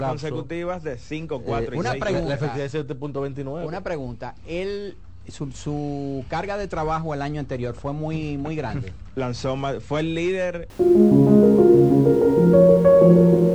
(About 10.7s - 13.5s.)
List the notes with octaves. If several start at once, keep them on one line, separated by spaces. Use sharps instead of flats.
F4
G#3
C#3
G#3
A#4
F4
C#3
C#3
A#4
A#4
F3
C#5
A#4
C#5
F3
A#4
F3